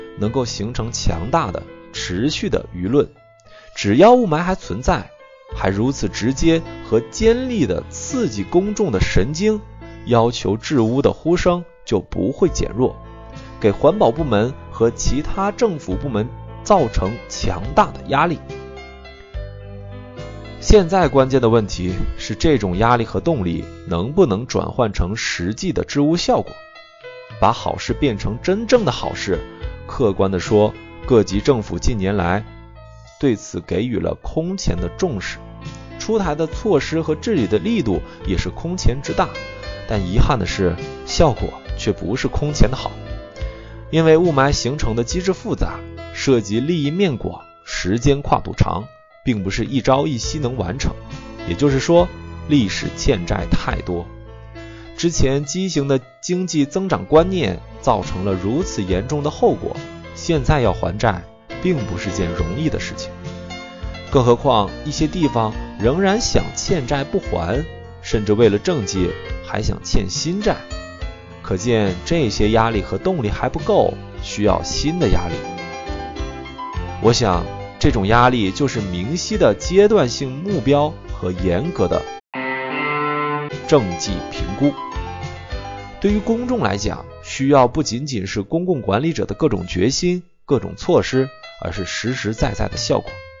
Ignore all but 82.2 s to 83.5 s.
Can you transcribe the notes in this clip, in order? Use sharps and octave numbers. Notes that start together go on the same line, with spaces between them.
C3
D3